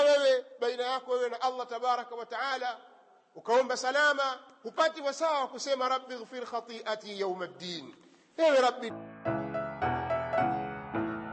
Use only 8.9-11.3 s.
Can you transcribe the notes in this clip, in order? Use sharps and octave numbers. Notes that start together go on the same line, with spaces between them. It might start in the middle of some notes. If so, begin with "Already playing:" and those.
Already playing: A1 A2 E3
C#2 C#3 E3 E5
E5
E1 E2 B2 F#5
E5
E5
C#2 C#3 E3 F#5
B1 A2 E3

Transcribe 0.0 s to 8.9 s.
wewe baina yako wewe na allah tabaraka wa taala ukaomba salama hupati wasaa wa kusema rabbi ighfir khati'ati yawm ad-din. Ewe rabbi